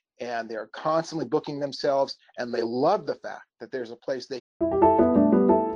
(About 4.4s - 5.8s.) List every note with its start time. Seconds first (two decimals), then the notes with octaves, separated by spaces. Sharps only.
4.61 E4
4.71 G4
4.81 E4 A4
4.98 B3 E4
5.16 A3 D4
5.32 G3 B3
5.49 E4 A4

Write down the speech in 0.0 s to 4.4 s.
and they're constantly booking themselves and they love the fact that there's a place they